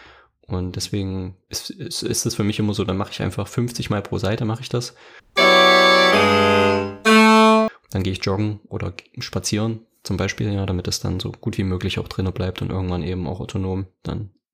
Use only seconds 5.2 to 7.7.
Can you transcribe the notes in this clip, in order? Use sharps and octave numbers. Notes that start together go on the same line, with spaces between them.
F#3 B3 E4 G4 C#5 D5
G2 G#3
A3